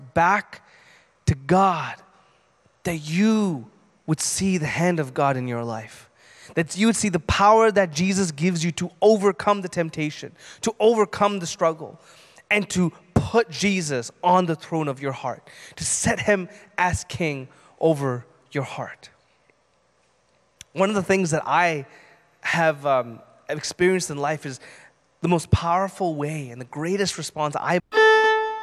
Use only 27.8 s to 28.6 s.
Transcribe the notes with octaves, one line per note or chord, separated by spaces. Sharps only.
A4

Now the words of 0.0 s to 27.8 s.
back to God, that you would see the hand of God in your life. That you would see the power that Jesus gives you to overcome the temptation, to overcome the struggle, and to put Jesus on the throne of your heart, to set him as king over your heart. One of the things that I have um, experienced in life is the most powerful way and the greatest response, I